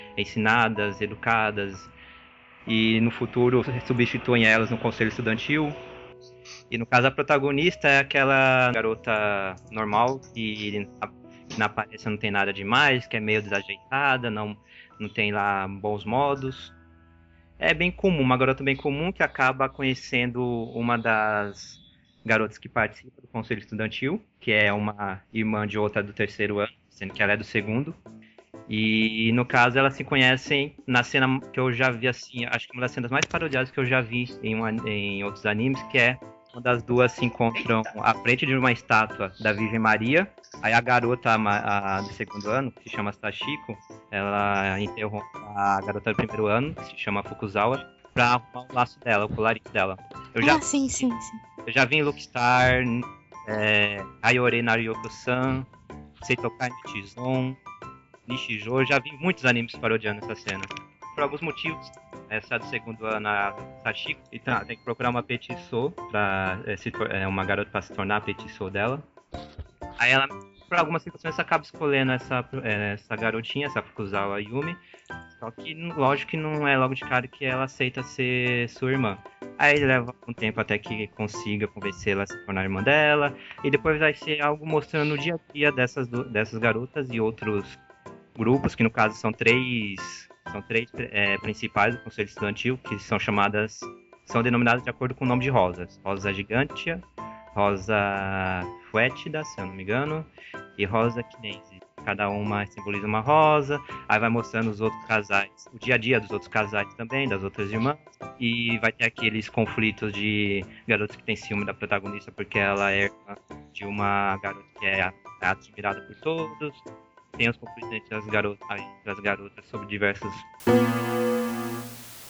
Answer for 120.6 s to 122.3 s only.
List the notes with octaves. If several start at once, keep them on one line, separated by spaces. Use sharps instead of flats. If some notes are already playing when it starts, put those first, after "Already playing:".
A#2 B3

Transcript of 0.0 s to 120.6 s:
ensinadas, educadas e no futuro substituem elas no conselho estudantil. E no caso a protagonista é aquela garota normal que na aparência não tem nada demais, que é meio desajeitada, não, não tem lá bons modos. É bem comum, uma garota bem comum que acaba conhecendo uma das garotas que participa do conselho estudantil, que é uma irmã de outra do terceiro ano, sendo que ela é do segundo. E no caso elas se conhecem na cena que eu já vi assim, acho que uma das cenas mais parodiadas que eu já vi em, um an- em outros animes, que é quando as duas se encontram à frente de uma estátua da Virgem Maria. Aí a garota a a do segundo ano, que se chama Sashiko, ela interrompe a garota do primeiro ano, que se chama Fukuzawa, pra arrumar o laço dela, o colarinho dela. Eu já, Ah, sim, sim, sim. eu já vi em Lookstar, é, Ayore Nariyoko-san, Seitokai Nichizon, Nishijo, eu já vi muitos animes parodiando essa cena. Por alguns motivos, essa do segundo ano, a Sashiko, então, tem que procurar uma petiçô, pra, é, se é, uma garota pra se tornar a petiçô dela. Aí ela, por algumas circunstâncias, acaba escolhendo essa, é, essa garotinha, essa Fukuzawa Yumi. Só que, lógico que não é logo de cara que ela aceita ser sua irmã. Aí leva um tempo até que consiga convencê-la a se tornar irmã dela. E depois vai ser algo mostrando o dia a dia dessas, dessas garotas e outros grupos, que no caso são três. São três é, principais do Conselho Estudantil, que são chamadas. São denominadas de acordo com o nome de rosas. Rosa Gigantia, Rosa Fuétida, se eu não me engano, e Rosa Kinense. Cada uma simboliza uma rosa, aí vai mostrando os outros casais, o dia a dia dos outros casais também, das outras irmãs, e vai ter aqueles conflitos de garotos que têm ciúme da protagonista porque ela é de uma garota que é admirada por todos, tem os conflitos entre as garotas, entre as garotas sobre diversos